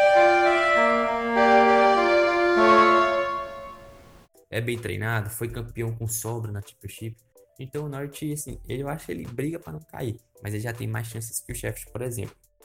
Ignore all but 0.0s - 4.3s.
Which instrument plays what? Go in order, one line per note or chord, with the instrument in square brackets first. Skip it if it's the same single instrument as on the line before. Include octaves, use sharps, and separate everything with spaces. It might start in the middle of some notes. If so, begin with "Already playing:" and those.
Already playing: [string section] D5 [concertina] G5
[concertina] F4
E5
A#3
A#3
[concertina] G4 [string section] D5
[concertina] G4 [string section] D5
[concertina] F4
F4
[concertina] A3 [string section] C#5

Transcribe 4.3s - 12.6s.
é bem treinado, foi campeão com sobra na Championship. Então o Norte, assim, eu acho que ele briga para não cair, mas ele já tem mais chances que o Sheffield, por exemplo.